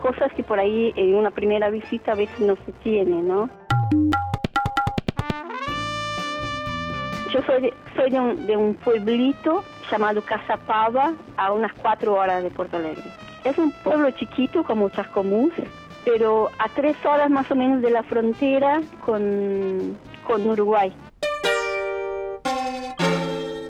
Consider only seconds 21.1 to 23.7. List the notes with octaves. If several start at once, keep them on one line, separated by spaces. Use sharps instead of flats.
D5
G4 A#4 D5
B3
E3 C4 A4